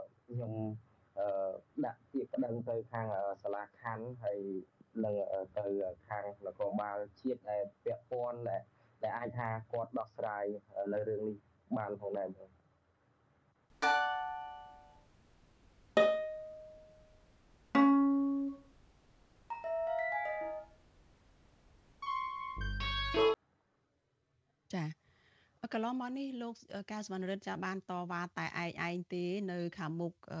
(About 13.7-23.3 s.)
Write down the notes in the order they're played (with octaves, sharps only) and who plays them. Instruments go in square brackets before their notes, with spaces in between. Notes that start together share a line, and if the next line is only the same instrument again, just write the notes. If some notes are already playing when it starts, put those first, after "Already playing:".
[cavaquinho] D5 F#5 A5
[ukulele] D#5
C#4
[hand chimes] A#5
E5
F5
B6
G#5
D#5
E4
[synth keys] C6 C#6
G1 G6
[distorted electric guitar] C#5
[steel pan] E4 A4 C#5 [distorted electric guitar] G#4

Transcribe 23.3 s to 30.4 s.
ចាកន្លងមកនេះលោកកៅសវណ្ណរិទ្ធចាបានតវ៉ាតែឯងឯងទេនៅខាងមុខ